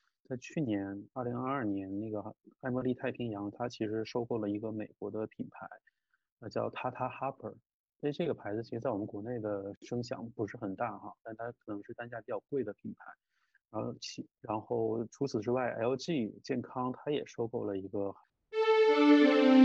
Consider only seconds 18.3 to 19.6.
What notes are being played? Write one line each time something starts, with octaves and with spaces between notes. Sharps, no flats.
A4
D4
C4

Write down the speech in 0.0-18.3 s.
在去年二零二二年那个爱茉莉太平洋，它其实收购了一个美国的品牌，呃叫 Tata Harper。因为这个牌子其实在我们国内的声响不是很大哈，但它可能是单价比较贵的品牌。然后其然后除此之外，LG 健康它也收购了一个